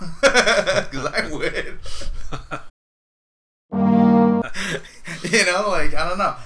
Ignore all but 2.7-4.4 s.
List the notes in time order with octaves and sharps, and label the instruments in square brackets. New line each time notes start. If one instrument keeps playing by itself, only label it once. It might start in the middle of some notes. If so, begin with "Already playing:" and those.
[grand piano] G2 [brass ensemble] D#3 A#3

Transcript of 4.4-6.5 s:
you know, like I don't know.